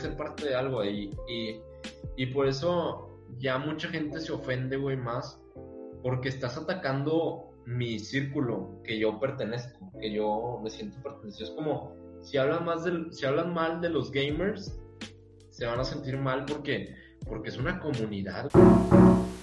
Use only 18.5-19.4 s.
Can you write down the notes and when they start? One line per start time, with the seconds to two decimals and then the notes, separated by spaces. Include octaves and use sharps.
18.54 B1 A2 F#3
18.91 B1 A2 F#3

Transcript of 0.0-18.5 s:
ser parte de algo, y, y, y por eso ya mucha gente se ofende, güey, más, porque estás atacando mi círculo que yo pertenezco, que yo me siento pertenecido. Es como, si hablan, más del, si hablan mal de los gamers, se van a sentir mal porque, porque es una comunidad,